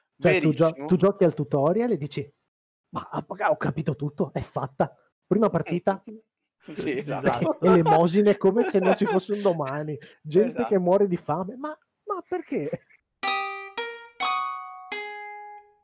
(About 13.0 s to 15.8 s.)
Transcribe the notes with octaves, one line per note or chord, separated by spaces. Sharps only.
G4 D#6
A#4
F#5 C#6 D#6
G#4